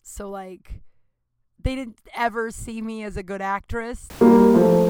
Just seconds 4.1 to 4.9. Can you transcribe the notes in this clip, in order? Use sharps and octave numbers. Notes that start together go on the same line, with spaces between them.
G3 A#3
F3 A3